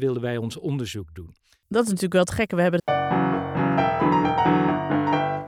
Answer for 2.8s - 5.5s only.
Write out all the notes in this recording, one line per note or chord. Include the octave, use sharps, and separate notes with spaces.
F#1 D5 F#5
E2 C#3 F#3
F#1
E2 C#3 F#3
E1 E5 G5
E2 D3 F#3 B5
A#5
E1 G5
F#5 A#5
E2 D3 F#3
G1
G2 D3
A#5
G1 E5 G5